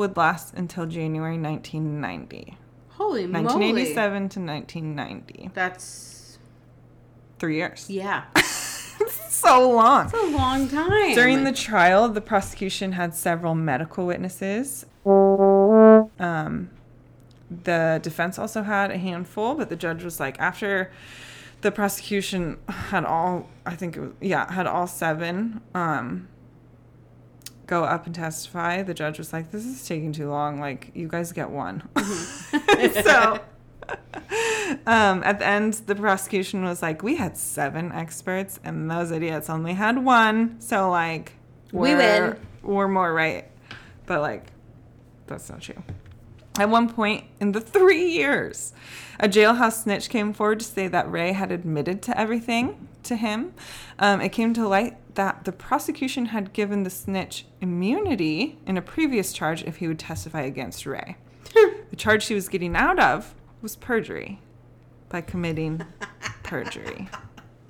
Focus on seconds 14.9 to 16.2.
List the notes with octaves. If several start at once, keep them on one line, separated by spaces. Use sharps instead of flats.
G3
G3
A3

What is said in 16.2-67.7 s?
Um, the defense also had a handful, but the judge was like, after the prosecution had all, I think, it was, yeah, had all seven um, go up and testify, the judge was like, this is taking too long. Like, you guys get one. so. Um, at the end, the prosecution was like, "We had seven experts, and those idiots only had one. So, like, We win. We're more right, but like, that's not true." At one point in the three years, a jailhouse snitch came forward to say that Ray had admitted to everything to him. Um, it came to light that the prosecution had given the snitch immunity in a previous charge if he would testify against Ray. the charge he was getting out of was perjury by committing perjury.